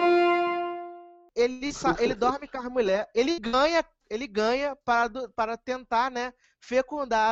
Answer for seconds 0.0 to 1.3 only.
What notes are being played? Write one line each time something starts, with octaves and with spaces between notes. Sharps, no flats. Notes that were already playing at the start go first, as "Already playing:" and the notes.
Already playing: F4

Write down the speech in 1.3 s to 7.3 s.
ele, ele dorme com as mulheres, ele ganha, ele ganha para, para tentar, né, fecundar